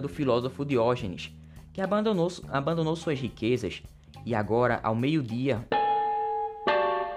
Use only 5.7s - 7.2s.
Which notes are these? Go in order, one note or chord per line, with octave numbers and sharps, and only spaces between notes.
A4 G#5
F#4 G4 D5 F5 A5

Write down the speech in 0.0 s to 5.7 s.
do filósofo Diógenes, que abandonou, abandonou suas riquezas E agora, ao meio-dia,